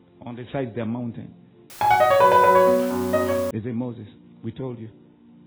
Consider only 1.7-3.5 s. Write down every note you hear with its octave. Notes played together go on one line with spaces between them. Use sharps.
G#5
F#5
D#5
C#5
F#3 B4
B4
F#3 B4
C#5
B3
F#2
F#2 D#5
C#5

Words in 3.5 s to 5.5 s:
They say, Moses, we told you.